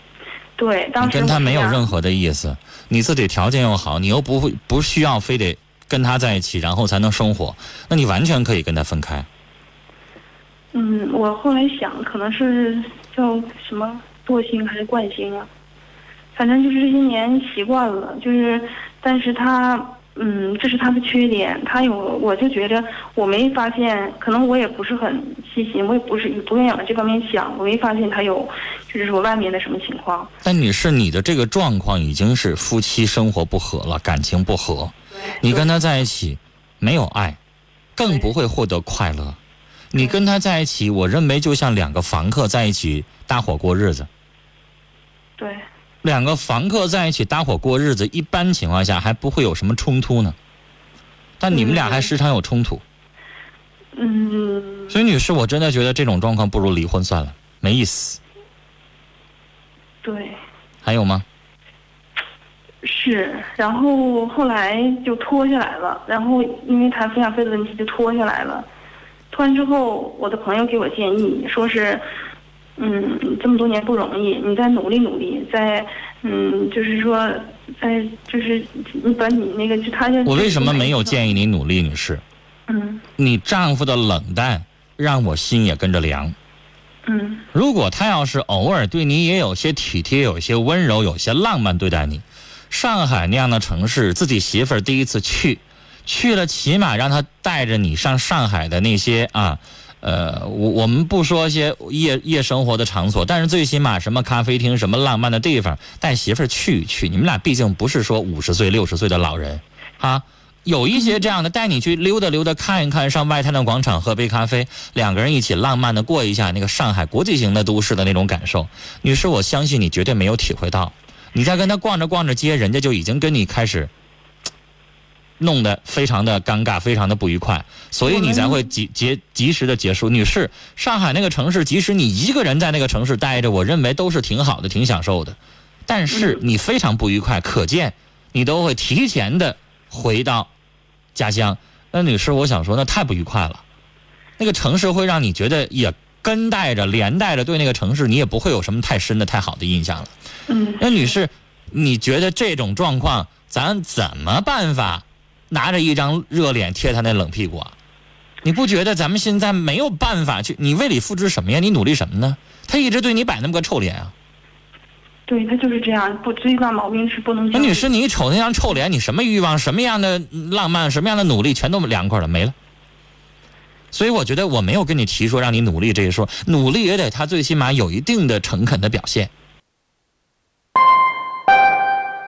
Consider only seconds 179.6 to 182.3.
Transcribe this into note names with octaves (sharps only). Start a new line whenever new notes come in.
C6
G5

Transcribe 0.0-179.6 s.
对，当你跟他没有任何的意思，你自己条件又好，你又不会不需要非得跟他在一起，然后才能生活，那你完全可以跟他分开。嗯，我后来想，可能是叫什么惰性还是惯性啊？反正就是这些年习惯了，就是，但是他，嗯，这是他的缺点，他有，我就觉着我没发现，可能我也不是很细心，我也不是不愿意往这方面想，我没发现他有，就是说外面的什么情况。但你是，你的这个状况已经是夫妻生活不和了，感情不和，你跟他在一起没有爱，更不会获得快乐。你跟他在一起，我认为就像两个房客在一起搭伙过日子。对，两个房客在一起搭伙过日子，一般情况下还不会有什么冲突呢。但你们俩还时常有冲突，嗯，所以女士，我真的觉得这种状况不如离婚算了，没意思。对。还有吗？是，然后后来就拖下来了，然后因为谈抚养费的问题就拖下来了。拖完之后，我的朋友给我建议，说是，嗯，这么多年不容易，你再努力努力，再，嗯，就是说，再就是你把你那个就他就我为什么没有建议你努力，女士？嗯你丈夫的冷淡让我心也跟着凉。嗯如果他要是偶尔对你也有些体贴、有些温柔、有些浪漫对待你，上海那样的城市，自己媳妇儿第一次去，去了起码让他带着你上上海的那些啊，呃，我我们不说些夜夜生活的场所，但是最起码什么咖啡厅、什么浪漫的地方，带媳妇儿去一去。你们俩毕竟不是说五十岁、六十岁的老人，啊。有一些这样的，带你去溜达溜达，看一看，上外滩的广场喝杯咖啡，两个人一起浪漫的过一下那个上海国际型的都市的那种感受。女士，我相信你绝对没有体会到。你在跟他逛着逛着街，人家就已经跟你开始弄得非常的尴尬，非常的不愉快，所以你才会及及及时的结束。女士，上海那个城市，即使你一个人在那个城市待着，我认为都是挺好的，挺享受的。但是你非常不愉快，可见你都会提前的回到家乡。那女士，我想说，那太不愉快了。那个城市会让你觉得也跟带着、连带着对那个城市，你也不会有什么太深的、太好的印象了。嗯那女士，你觉得这种状况，咱怎么办法拿着一张热脸贴他那冷屁股啊？你不觉得咱们现在没有办法去？你为你付出什么呀？你努力什么呢？他一直对你摆那么个臭脸啊！对他就是这样，不最大毛病是不能女士，你一瞅那张臭脸，你什么欲望、什么样的浪漫、什么样的努力，全都凉快了，没了。所以我觉得我没有跟你提说让你努力这一说，努力也得他最起码有一定的诚恳的表现，